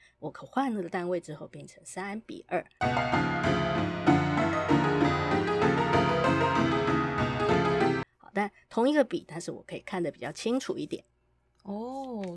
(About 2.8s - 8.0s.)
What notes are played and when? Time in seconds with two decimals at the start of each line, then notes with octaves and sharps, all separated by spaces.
2.81 C#2 B2 F#5
2.97 F5
3.12 D#2 C#3 F3 F5
3.43 D2 C#3 F3
3.75 G#2 F3
4.07 F#2 D3 F3 F#5
4.37 G2 E3 E5
4.53 D#5
4.69 D#2 D3 F3 A#4
4.84 G#4
5.01 F2 D3 F3
5.31 G#2 F3 G4
5.47 G#4
5.62 D#2 C#3 F3 A4
5.78 A#4
5.93 D2 C#3 F3 A#4
6.09 B4
6.24 F#2 C#3 E3 C5
6.41 A#4
6.55 D2 C3 E3 E4
6.71 G#4
6.87 D#2 C#3 E3
7.18 C#2 B2
7.40 G#4
7.49 D2 C#3 F3 A4
7.65 G#4
7.80 C3 E3 G4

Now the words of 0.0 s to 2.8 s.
我可换了个单位之后变成三比二。